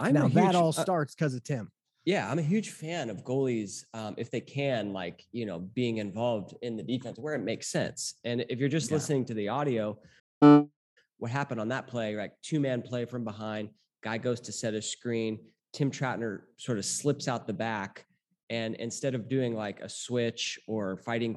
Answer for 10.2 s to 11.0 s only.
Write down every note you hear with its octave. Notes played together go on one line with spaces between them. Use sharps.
D3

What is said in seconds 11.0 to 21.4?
what happened on that play? Like two man play from behind, guy goes to set a screen. Tim Troutner sort of slips out the back, and instead of doing like a switch or fighting